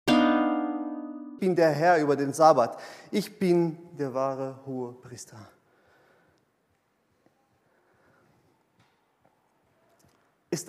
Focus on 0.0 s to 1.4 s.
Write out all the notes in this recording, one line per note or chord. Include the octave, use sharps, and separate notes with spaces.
B3 D4 D#4 F5